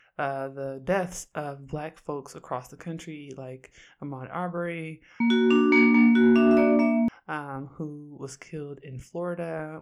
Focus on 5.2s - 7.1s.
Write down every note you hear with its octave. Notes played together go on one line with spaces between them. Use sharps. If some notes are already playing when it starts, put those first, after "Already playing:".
Already playing: A#3
F#4
D4
A#3
A#3
F#4
D4 E5
E5
A#3 D5
A#3 E5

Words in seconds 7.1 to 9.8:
um, who was killed in Florida.